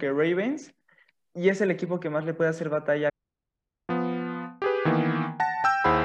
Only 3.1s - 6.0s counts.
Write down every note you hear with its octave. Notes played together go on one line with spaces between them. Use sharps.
F3 B3
G4 G#4 B4
D#3 E3 A#3 B3
F#5 A5 A#6
G5 E6 G6
D#2 E4 G#4 C5 F#5 B5